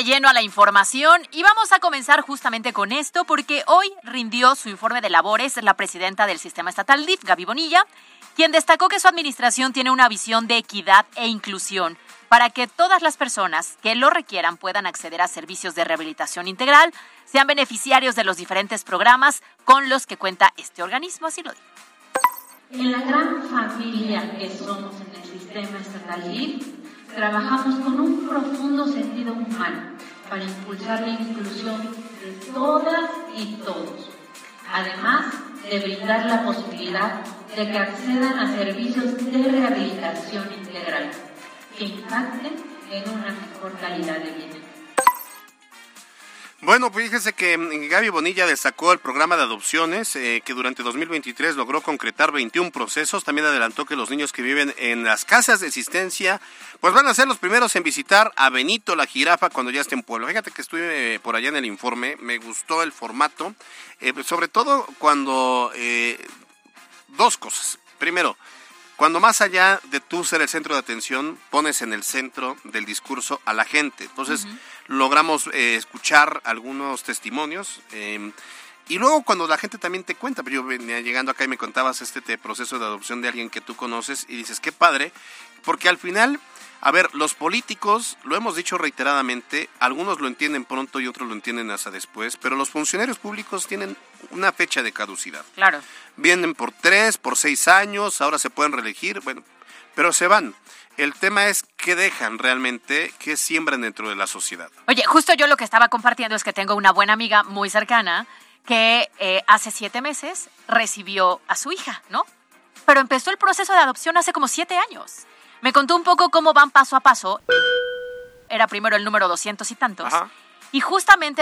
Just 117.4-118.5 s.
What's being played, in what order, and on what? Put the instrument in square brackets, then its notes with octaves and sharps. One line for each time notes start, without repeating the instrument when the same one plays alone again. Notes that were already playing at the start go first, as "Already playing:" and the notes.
[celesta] B4 F#6 G6 G7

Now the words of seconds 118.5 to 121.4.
Era primero el número doscientos y tantos. Y justamente